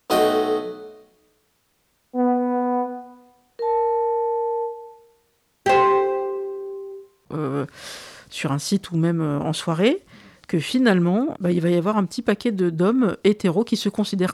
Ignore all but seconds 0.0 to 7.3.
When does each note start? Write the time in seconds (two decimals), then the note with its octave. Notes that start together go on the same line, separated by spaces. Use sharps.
0.10 B1 A3 F#4 D#5 F#5 G5
2.15 B3
3.59 A#4 A5
5.66 G4 C5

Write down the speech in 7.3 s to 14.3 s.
euh, sur un site ou même euh, en soirée? Que finalement, bah, il va y avoir un petit paquet d'hommes hétéros qui se considèrent